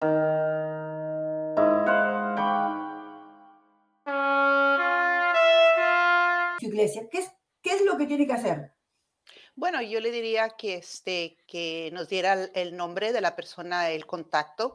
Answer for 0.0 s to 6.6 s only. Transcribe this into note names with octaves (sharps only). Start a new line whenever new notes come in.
D#3
G#2 E4 D#5
C5 F5 F#5
G5 B5 C#6 D6
C#4
F4
E5
F4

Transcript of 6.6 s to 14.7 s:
su iglesia? ¿Qué es, ¿Qué es lo que tiene que hacer? Bueno, yo le diría que, este, que nos diera el nombre de la persona, el contacto,